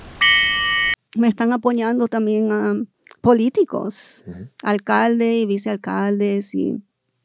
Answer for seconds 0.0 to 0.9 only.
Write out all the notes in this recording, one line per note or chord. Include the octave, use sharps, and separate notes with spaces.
D6 A#6 B6 C#7 F#7 G7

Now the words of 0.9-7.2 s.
me están apoyando también a políticos, alcaldes y vicealcaldes y